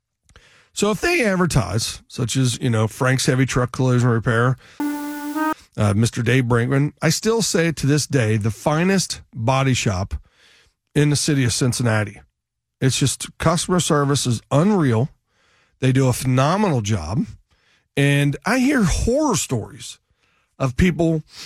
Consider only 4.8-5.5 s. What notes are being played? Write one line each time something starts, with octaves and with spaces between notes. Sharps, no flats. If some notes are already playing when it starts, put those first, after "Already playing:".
Already playing: D4
D#4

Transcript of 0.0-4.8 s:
So if they advertise, such as, you know, Frank's Heavy Truck Collision Repair,